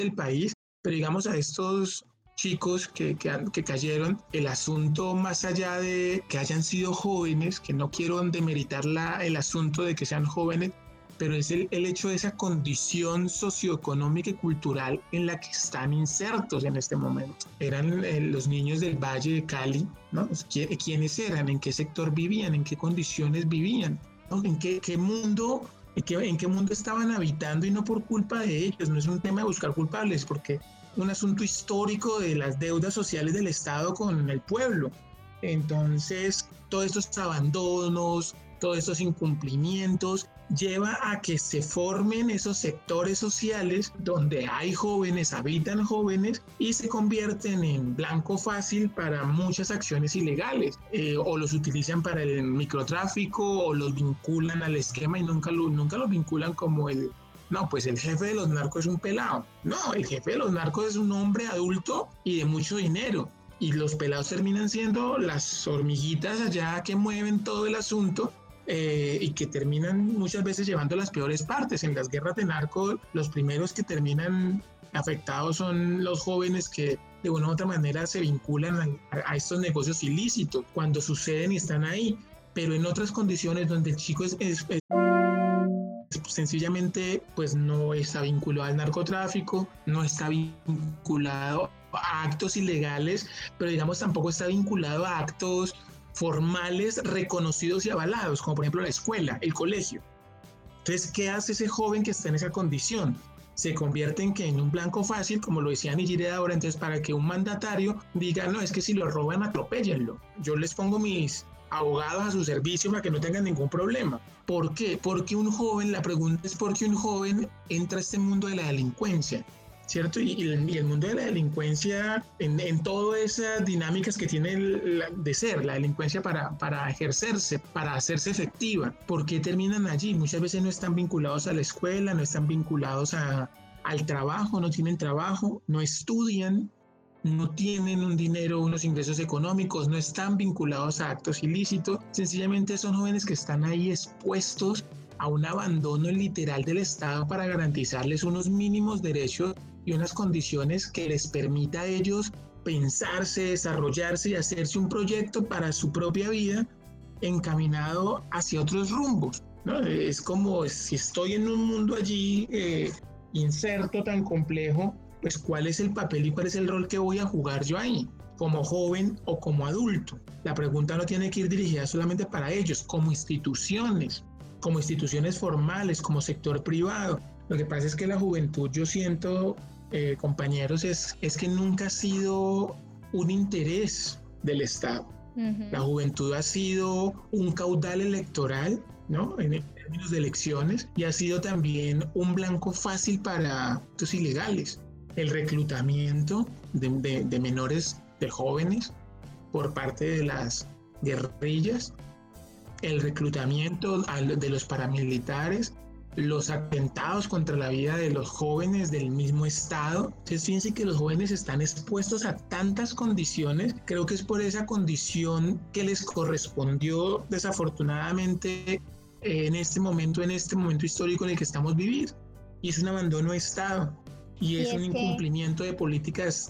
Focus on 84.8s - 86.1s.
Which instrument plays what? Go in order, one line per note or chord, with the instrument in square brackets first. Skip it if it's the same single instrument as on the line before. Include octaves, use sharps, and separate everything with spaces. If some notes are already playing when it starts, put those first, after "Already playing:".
[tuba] F#3 [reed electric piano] A#3 D5 F5 [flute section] F4